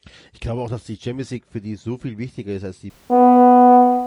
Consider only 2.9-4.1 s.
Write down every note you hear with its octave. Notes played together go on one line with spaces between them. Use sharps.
B3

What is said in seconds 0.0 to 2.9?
Ich glaube auch, dass die Champions League für die so viel wichtiger ist als die